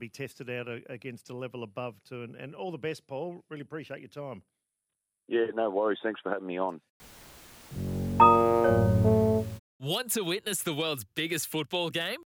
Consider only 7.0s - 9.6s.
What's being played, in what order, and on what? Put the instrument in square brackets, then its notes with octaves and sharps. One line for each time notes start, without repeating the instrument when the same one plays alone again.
[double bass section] F#1
[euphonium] A#2 [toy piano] A#5 D#6
[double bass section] A1 F#2 A2 [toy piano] C#5
[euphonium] A3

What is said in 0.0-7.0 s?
be tested out a- against a level above too. And, and all the best, Paul. Really appreciate your time. Yeah, no worries. Thanks for having me on.